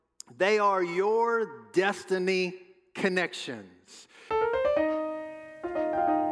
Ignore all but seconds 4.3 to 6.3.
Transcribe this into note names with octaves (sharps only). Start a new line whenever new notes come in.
A4
A#4
C5
D5
D#4 D#5
F4 F5
D#4 D#5
G5
F4 F5
D#4 D#5